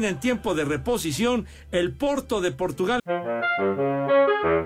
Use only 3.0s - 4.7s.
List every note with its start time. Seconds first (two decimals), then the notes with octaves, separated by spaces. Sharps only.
3.08 F3
3.24 A#2
3.42 F5
3.58 G2
3.77 C#3
4.08 C#4
4.28 G#4
4.44 E2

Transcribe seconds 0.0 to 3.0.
en tiempo de reposición, el Porto de Portugal